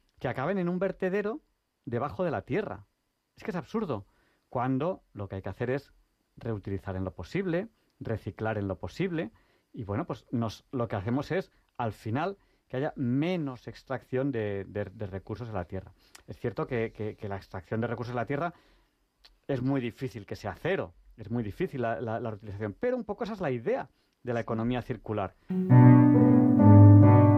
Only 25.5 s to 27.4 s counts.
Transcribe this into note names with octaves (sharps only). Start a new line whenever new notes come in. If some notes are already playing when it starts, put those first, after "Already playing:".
Already playing: F#3
B2 D4
A2 B3
G#2 D4
B2 D4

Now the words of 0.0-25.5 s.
que acaben en un vertedero debajo de la tierra. Es que es absurdo. Cuando lo que hay que hacer es reutilizar en lo posible, reciclar en lo posible, y bueno, pues nos, lo que hacemos es, al final, que haya menos extracción de, recursos de la tierra. Es cierto que, la extracción de recursos de la tierra es muy difícil que sea cero, es muy difícil la, la, reutilización, pero un poco esa es la idea de la economía circular.